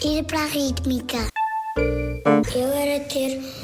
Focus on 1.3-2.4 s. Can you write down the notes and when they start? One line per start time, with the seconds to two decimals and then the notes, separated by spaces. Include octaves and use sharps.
1.36 A5
1.76 B1 D4 A4 A#4 C5 D7
2.26 D3 A3 A#3 D4 G#4